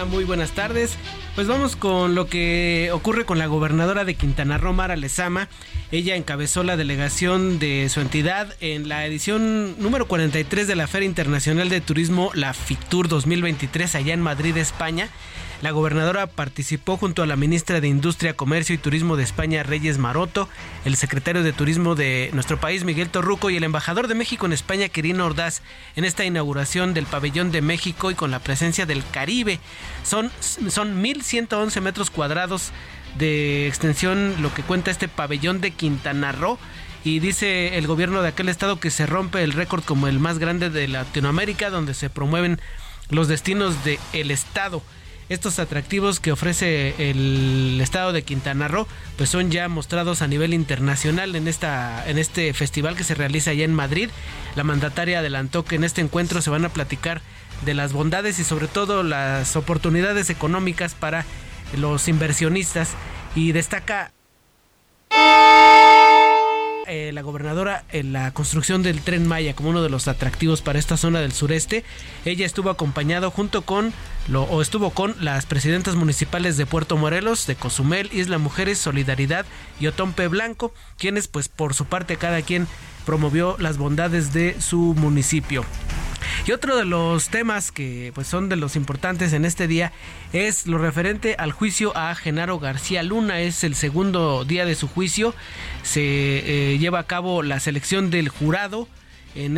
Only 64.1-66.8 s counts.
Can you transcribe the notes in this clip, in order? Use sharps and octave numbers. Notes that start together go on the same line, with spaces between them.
D#4 A4